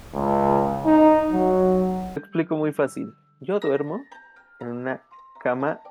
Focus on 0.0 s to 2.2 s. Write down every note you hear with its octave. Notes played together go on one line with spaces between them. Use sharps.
C#2
D#4
F#3